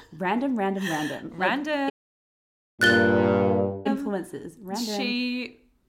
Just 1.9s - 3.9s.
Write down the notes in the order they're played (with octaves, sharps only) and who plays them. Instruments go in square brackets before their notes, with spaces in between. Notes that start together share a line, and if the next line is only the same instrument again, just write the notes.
[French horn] G2 [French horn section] A#2 [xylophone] F#6 A6 G7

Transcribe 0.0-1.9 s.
Random, random, random. Like, Random.